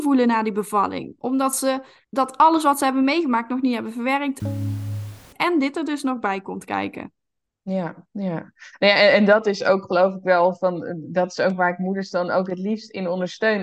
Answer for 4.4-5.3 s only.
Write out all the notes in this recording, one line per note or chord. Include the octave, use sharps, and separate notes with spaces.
G#2 C#4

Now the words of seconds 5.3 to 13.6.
En dit er dus nog bij komt kijken. Ja, ja. Nou ja en, en, dat is ook geloof ik wel van, eh, dat is ook waar ik moeders dan ook het liefst in ondersteun.